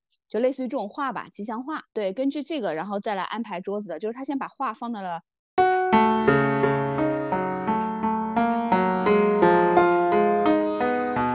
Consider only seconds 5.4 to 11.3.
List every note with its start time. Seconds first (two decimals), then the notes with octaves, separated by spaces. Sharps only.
5.58 F#4
5.93 A3
6.28 C#3
6.63 C#3
6.98 D#4
7.32 F#3
7.67 A3
8.03 A3
8.36 A#3
8.72 F#3
9.06 G#3
9.42 F3
9.77 F4
10.12 G#3
10.46 D#4
10.80 B3
11.16 B2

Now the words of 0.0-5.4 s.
就类似于这种画吧，吉祥画。对，根据这个，然后再来安排桌子的，就是他先把画放到了